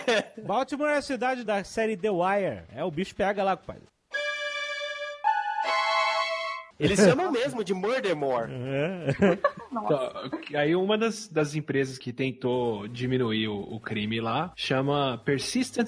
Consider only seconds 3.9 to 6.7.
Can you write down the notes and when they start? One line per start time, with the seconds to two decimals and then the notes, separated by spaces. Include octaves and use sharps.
4.14 D5 D6 G#6
5.24 G#5 A5 F#6
5.64 E5 C6 C#6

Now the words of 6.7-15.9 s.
Eles chamam mesmo de Murdermore. Tá, Aí uma das, das empresas que tentou diminuir o, o crime lá chama Persistent